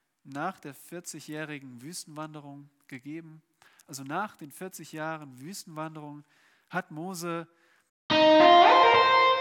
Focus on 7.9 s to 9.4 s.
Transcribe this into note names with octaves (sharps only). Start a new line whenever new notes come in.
D#4
F4
C5
A#4
C5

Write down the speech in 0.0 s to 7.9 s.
nach der 40-jährigen Wüstenwanderung gegeben. Also nach den 40 Jahren Wüstenwanderung hat Mose